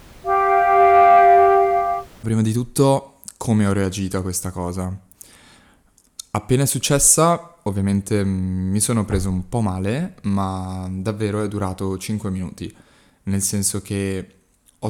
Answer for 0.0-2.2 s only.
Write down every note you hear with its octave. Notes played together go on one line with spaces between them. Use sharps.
G4 F5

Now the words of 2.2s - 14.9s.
prima di tutto, come ho reagito a questa cosa? Appena è successa, ovviamente mi sono preso un po' male, ma davvero è durato 5 minuti, nel senso che ho